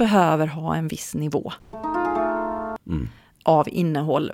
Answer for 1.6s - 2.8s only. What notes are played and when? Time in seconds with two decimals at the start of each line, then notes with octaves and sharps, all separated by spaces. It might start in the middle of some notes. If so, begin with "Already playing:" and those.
1.73 A3
1.83 D#4
1.94 F4
2.05 G#4
2.15 A3